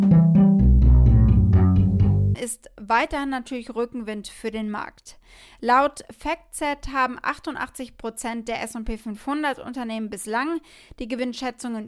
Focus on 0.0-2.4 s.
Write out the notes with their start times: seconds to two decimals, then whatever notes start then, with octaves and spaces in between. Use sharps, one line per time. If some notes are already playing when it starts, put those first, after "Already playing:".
Already playing: G3
0.11 E3
0.35 G3
0.59 B1
0.82 B1
1.06 A2
1.28 F#2
1.53 F#2
1.76 G1
2.00 G1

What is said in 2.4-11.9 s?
ist weiterhin natürlich Rückenwind für den Markt. Laut FactSet haben 88 Prozent der S&P 500 Unternehmen bislang die Gewinnschätzungen